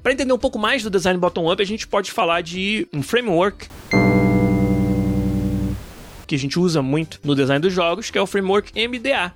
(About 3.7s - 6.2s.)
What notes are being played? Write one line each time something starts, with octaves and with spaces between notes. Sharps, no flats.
B1 G2 C7